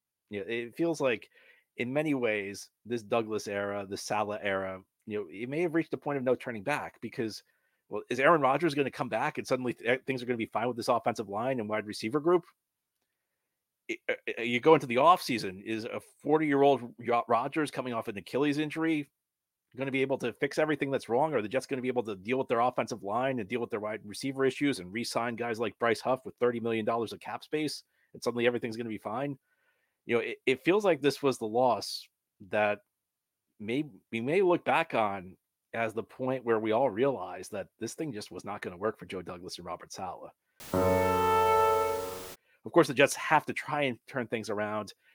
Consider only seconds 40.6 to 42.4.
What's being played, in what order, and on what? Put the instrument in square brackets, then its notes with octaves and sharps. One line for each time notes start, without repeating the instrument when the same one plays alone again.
[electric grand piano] F#2 [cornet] A4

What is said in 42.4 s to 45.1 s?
Of course, the Jets have to try and turn things around.